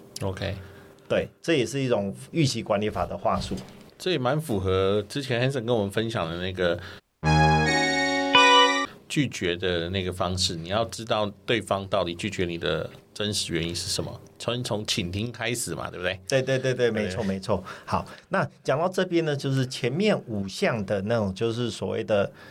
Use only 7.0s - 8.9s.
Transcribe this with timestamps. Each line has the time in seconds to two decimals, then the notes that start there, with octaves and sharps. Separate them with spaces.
7.22 D#2 G#5
7.65 C#4 F#4 A#6 C#7
8.35 B4 D6 A#6 B6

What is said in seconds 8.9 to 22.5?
拒绝的那个方式。你要知道对方到底拒绝你的。真实原因是什么？从从倾听开始嘛，对不对？对对对对，没错没错。好，那讲到这边呢，就是前面五项的那种，就是所谓的